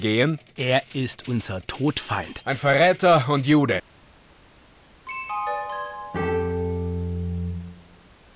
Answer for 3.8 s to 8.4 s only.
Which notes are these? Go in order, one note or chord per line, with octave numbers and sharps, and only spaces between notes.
C6 C#7 E7
G#5 C6 D#6
B4 D5 G#5 A6
C6 G#6
F2 G4 A4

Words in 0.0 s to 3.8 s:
gehen? Er ist unser Todfeind. Ein Verräter und Jude.